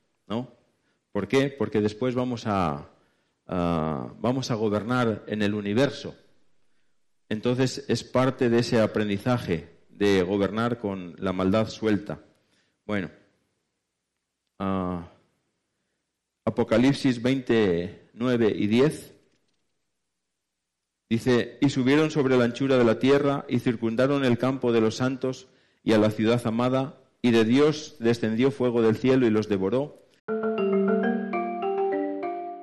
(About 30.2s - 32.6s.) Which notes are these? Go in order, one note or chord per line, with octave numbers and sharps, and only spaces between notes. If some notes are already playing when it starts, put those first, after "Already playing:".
A3 A4
A3 A4
G3 G4
G3 G4
A3 A4
A#3 A#4
F4 F5
G4 G5
G4 G5
D4 D5
F4 F5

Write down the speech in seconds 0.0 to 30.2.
¿no? ¿Por qué? Porque después vamos a, vamos a gobernar en el universo. Entonces es parte de ese aprendizaje de gobernar con la maldad suelta. Bueno, Apocalipsis 29 y 10 dice, y subieron sobre la anchura de la tierra y circundaron el campo de los santos y a la ciudad amada, y de Dios descendió fuego del cielo y los devoró,